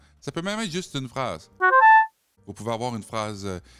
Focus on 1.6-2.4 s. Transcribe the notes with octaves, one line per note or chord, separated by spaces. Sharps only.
F#4
C5
A5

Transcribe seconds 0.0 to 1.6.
Ça peut même être juste une phrase.